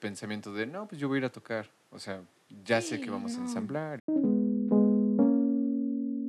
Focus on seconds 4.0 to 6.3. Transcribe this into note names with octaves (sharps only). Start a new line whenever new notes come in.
D#4
C#4
G#3 B3
G#3 B3
A#3 C#4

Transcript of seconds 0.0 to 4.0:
pensamiento de, no, pues yo voy a ir a tocar. O sea, ya sé que vamos a ensamblar